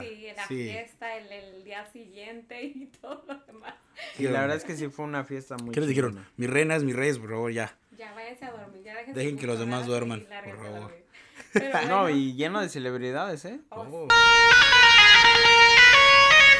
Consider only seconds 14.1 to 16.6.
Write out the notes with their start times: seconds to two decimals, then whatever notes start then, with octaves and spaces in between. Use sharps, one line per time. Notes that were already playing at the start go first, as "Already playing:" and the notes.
Already playing: A#4
14.51 B4
14.62 C#5
14.72 B4
14.83 A#4
14.98 G#4
15.15 A#4
15.25 A#4
15.35 A#4
15.45 A#4
15.77 B4
15.93 C#5
16.31 D#5
16.40 C#5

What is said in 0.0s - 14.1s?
Sí, la Sí. fiesta, el, el día siguiente y todo lo demás. Y la verdad es que sí fue una fiesta muy ¿Qué les dijeron? Mi reina es mi rey, por favor, ya. Ya váyanse a dormir, ya dejen, Dejen que los demás duerman, por a favor. No, y lleno de celebridades, ¿eh? oh, Oh.